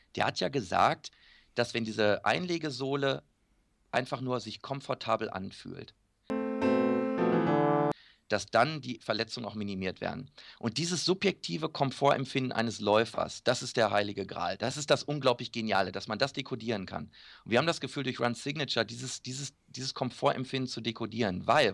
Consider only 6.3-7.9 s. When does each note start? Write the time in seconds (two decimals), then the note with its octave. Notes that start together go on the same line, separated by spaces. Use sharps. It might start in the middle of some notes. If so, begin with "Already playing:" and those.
Already playing: A3 C4
6.61 B2 A3 C4
7.18 B2 F3 A3
7.32 E3
7.46 D3 E3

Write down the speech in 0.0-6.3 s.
Der hat ja gesagt, dass wenn diese Einlegesohle einfach nur sich komfortabel anfühlt,